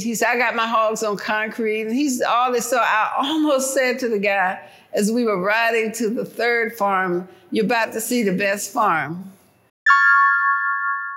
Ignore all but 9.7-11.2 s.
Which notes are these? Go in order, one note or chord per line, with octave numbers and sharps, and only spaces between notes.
C#6 F6 G#6 A6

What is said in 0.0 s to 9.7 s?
he said, I got my hogs on concrete. And he's all this. So I almost said to the guy as we were riding to the third farm, You're about to see the best farm.